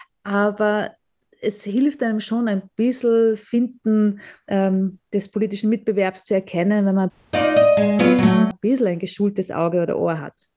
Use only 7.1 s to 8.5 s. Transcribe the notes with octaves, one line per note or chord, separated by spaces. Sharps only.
D#4 F4 D5
D#5
G#3
F#3 B3 F4
F#3 A3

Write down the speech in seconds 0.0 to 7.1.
aber es hilft einem schon ein bisschen Finden ähm, des politischen Mitbewerbs zu erkennen, wenn man